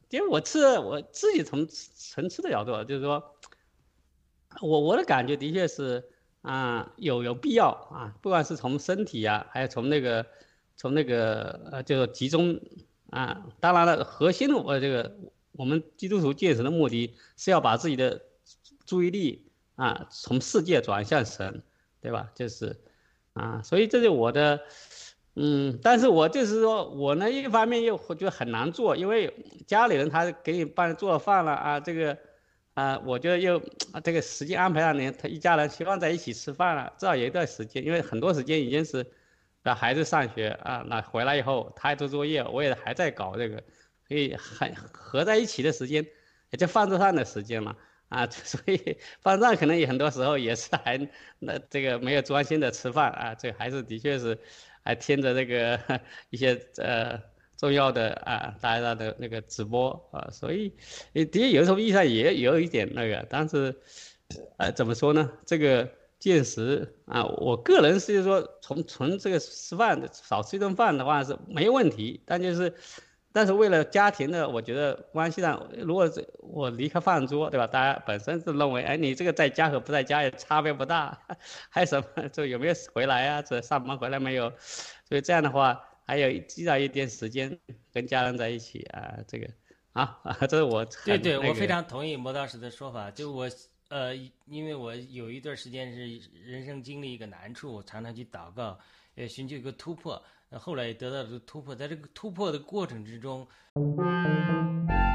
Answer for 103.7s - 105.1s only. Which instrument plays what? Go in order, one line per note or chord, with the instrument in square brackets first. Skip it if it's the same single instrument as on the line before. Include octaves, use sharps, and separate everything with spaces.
[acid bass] D3
[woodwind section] F3 [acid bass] F#4
[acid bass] D#3
E3
[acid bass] F#1 [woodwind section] F5 G5 A5